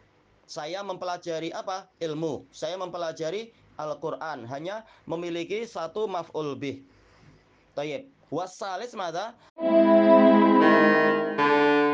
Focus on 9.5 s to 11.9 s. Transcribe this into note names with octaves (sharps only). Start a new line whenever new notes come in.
G#3 C4 E4
D#3
D3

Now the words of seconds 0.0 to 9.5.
saya mempelajari apa? Ilmu. Saya mempelajari Al-Quran. Hanya memiliki satu maf'ul bih. Tayyib. Wasalis mada?